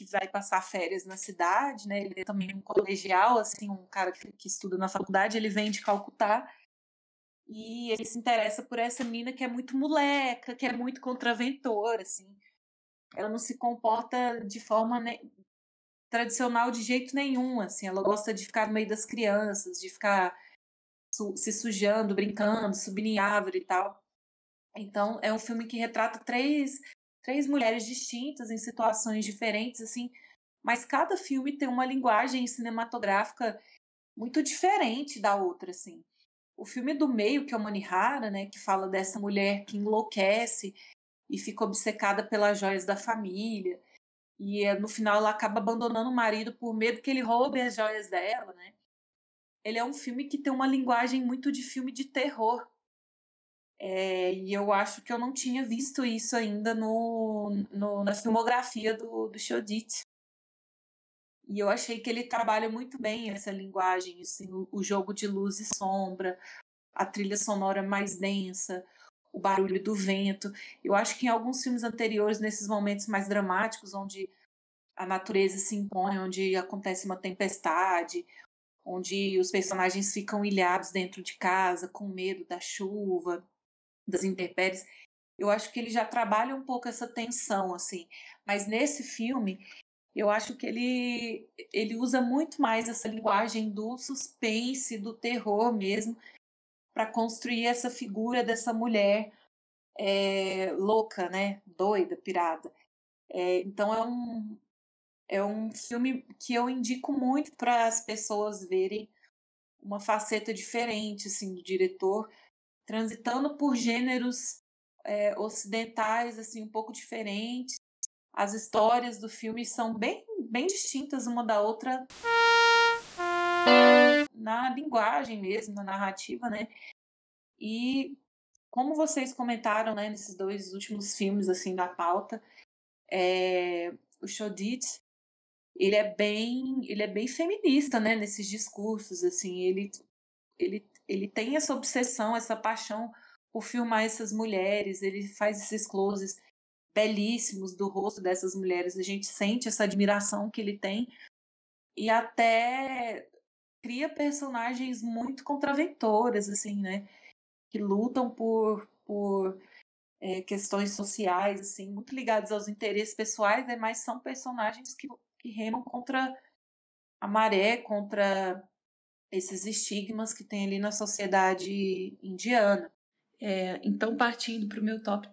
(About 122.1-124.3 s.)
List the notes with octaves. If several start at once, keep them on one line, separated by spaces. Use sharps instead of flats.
A#4
F4
B3 D4